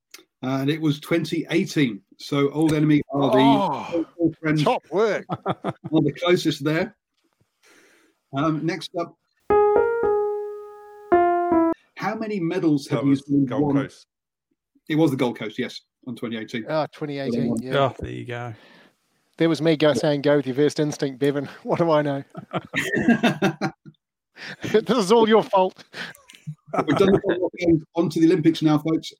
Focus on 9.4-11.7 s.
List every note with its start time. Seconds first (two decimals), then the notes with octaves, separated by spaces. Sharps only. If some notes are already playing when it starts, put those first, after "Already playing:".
9.50 G#4
9.76 A#4
10.03 G#4
11.12 F4
11.52 E4